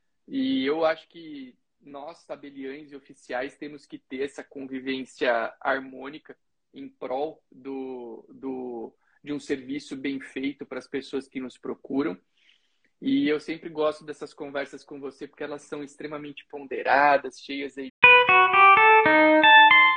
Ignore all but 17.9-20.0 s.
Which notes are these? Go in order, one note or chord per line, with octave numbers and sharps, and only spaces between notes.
B4
F#4
G4
A4
D#4
A5
C6